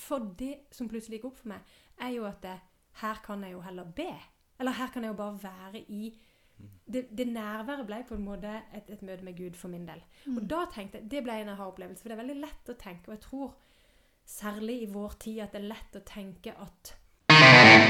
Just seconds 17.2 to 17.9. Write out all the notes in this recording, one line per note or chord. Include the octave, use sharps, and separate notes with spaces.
D#3
C3
B2
A2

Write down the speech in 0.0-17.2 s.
For det som plutselig gikk opp for meg, er jo at det, her kan jeg jo heller be. Eller her kan jeg jo bare være i Det, det nærværet ble på en måte et, et møte med Gud for min del. Og da tenkte jeg, Det ble en aha-opplevelse, for det er veldig lett å tenke, og jeg tror særlig i vår tid at det er lett å tenke at